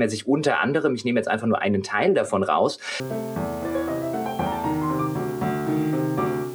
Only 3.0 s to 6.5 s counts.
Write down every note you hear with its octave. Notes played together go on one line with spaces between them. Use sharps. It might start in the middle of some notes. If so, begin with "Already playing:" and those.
Already playing: C3
A3
E2
E3 D5
C#5
C3 D#5
E5
A3 F#5
G5
E2 G5
A#5
A5
D#3 A#5
C6
C3
D6
D2
D2
D#3
C3
D2 D6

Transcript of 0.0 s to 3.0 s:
er sich unter anderem, ich nehme jetzt einfach nur einen Teil davon raus,